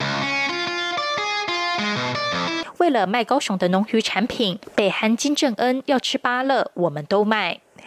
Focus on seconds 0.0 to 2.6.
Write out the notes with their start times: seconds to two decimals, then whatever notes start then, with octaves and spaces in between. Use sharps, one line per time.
0.01 C#2
0.22 C#4
0.50 F4
0.67 F4
0.98 D5
1.18 G#4
1.48 F4
1.79 G#3
1.96 B2
2.15 D5
2.31 F2
2.47 E4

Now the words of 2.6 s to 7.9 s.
为了卖高雄的农渔产品，北韩金正恩要吃芭乐，我们都卖。